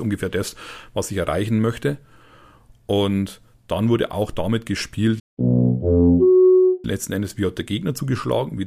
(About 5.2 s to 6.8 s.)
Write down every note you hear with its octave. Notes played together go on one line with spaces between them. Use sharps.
B1
F2
F#4